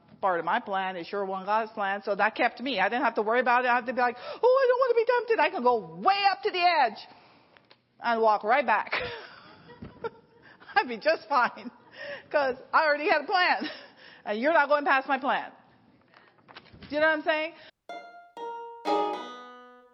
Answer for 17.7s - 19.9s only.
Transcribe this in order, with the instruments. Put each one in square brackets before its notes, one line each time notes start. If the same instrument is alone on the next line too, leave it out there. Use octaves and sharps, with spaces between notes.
[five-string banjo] F5
A#4
D#4 F#4 G#4 A#4 D5
B3